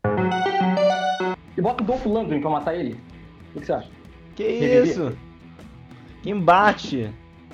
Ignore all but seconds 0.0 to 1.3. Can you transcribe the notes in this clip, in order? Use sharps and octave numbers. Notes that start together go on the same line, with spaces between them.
G#2
F#3
F#5
G4
F#3
D5
F#5
F#5
F#3